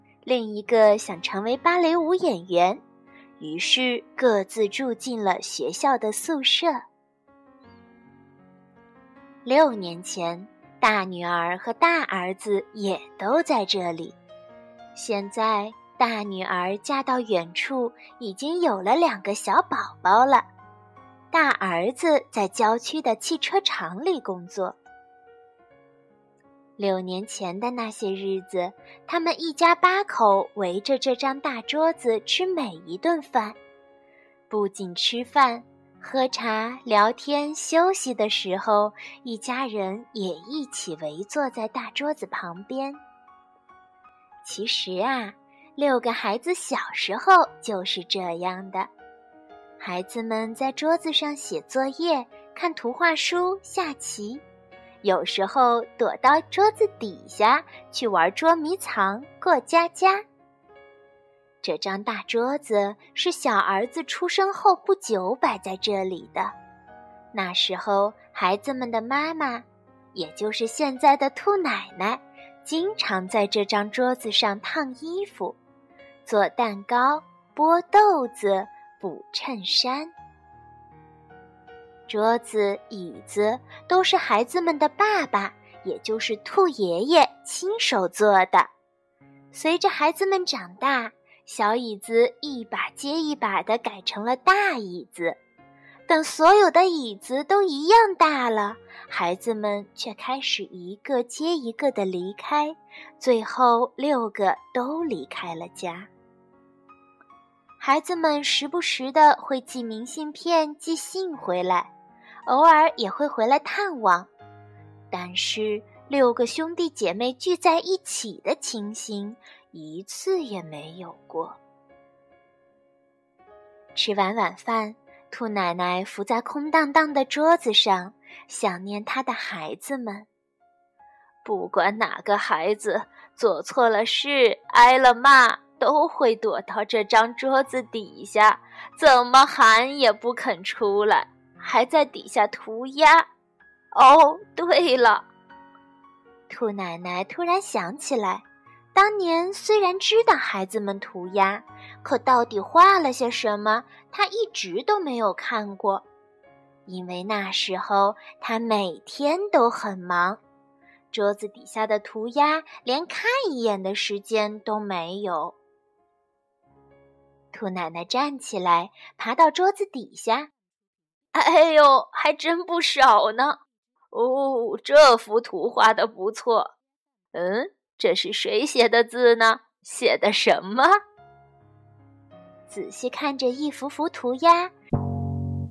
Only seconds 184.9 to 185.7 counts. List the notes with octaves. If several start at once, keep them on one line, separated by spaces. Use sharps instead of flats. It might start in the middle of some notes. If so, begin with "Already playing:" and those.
F#2 C#3 A#3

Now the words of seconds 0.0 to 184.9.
另一个想成为芭蕾舞演员。于是各自住进了学校的宿舍。六年前，大女儿和大儿子也都在这里。现在，大女儿嫁到远处，已经有了两个小宝宝了。大儿子在郊区的汽车厂里工作。六年前的那些日子，他们一家八口围着这张大桌子吃每一顿饭。不仅吃饭、喝茶、聊天、休息的时候，一家人也一起围坐在大桌子旁边。其实啊，六个孩子小时候就是这样的。孩子们在桌子上写作业、看图画书、下棋。有时候躲到桌子底下去玩捉迷藏、过家家。这张大桌子是小儿子出生后不久摆在这里的。那时候，孩子们的妈妈，也就是现在的兔奶奶，经常在这张桌子上烫衣服、做蛋糕、剥豆子、补衬衫。桌子、椅子都是孩子们的爸爸，也就是兔爷爷亲手做的。随着孩子们长大，小椅子一把接一把的改成了大椅子。等所有的椅子都一样大了，孩子们却开始一个接一个的离开，最后六个都离开了家。孩子们时不时的会寄明信片、寄信回来。偶尔也会回来探望，但是六个兄弟姐妹聚在一起的情形一次也没有过。吃完晚饭，兔奶奶伏在空荡荡的桌子上，想念她的孩子们。不管哪个孩子做错了事，挨了骂，都会躲到这张桌子底下，怎么喊也不肯出来。还在底下涂鸦。哦，对了，兔奶奶突然想起来，当年虽然知道孩子们涂鸦，可到底画了些什么，他一直都没有看过，因为那时候他每天都很忙，桌子底下的涂鸦连看一眼的时间都没有。兔奶奶站起来，爬到桌子底下。哎呦，还真不少呢！哦，这幅图画的不错。嗯，这是谁写的字呢？写的什么？仔细看着一幅幅涂鸦，